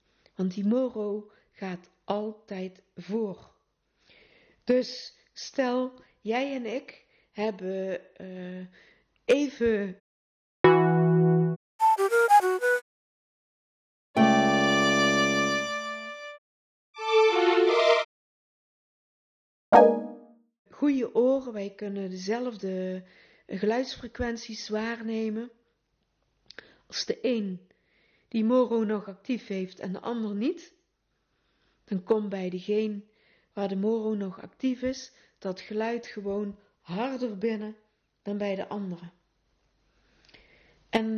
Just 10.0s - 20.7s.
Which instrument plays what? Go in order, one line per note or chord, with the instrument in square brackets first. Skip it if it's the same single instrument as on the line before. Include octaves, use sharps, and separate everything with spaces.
[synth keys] E3 F#4
[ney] A5
G4
A#4
G#5
F#4
B4
[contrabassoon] C#2 [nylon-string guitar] A3 G5 [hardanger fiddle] D5 D6
[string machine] A4 A5 D6
F4 F#4 A4
A#4 D#5 E5 C6 D6
[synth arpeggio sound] G#3 A#3 B3 D4 D#4 G#5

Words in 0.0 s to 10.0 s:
Want die moro gaat altijd voor. Dus stel, jij en ik hebben uh, even